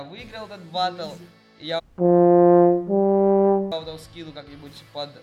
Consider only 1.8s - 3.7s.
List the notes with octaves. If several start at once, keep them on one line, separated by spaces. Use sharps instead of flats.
F3
G3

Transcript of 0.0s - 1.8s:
выиграл этот батл. Я